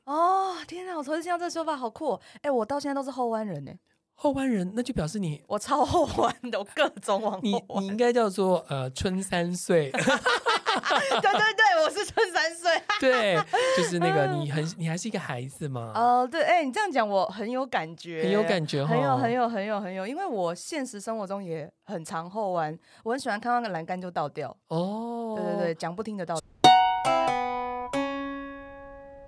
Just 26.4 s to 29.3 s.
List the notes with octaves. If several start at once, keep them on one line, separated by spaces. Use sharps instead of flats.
F#5 A#5
C4 E4
B3
C#4